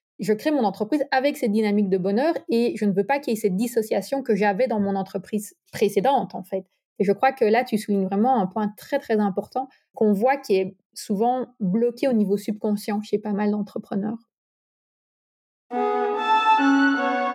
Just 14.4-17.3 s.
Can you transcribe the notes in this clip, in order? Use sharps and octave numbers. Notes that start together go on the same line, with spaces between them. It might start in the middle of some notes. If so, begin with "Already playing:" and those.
B3 G#4
A5 E6
C#4 F#6
B3 C#5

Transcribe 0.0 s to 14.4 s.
je crée mon entreprise avec cette dynamique de bonheur et je ne veux pas qu'il y ait cette dissociation que j'avais dans mon entreprise précédente, en fait. Et je crois que là, tu soulignes vraiment un point très, très important qu'on voit qui est souvent bloqué au niveau subconscient chez pas mal d'entrepreneurs.